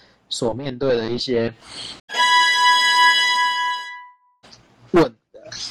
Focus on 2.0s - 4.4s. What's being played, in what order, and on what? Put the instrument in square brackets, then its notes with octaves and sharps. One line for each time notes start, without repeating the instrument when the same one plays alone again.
[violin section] B5 G#6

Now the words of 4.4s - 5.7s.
问的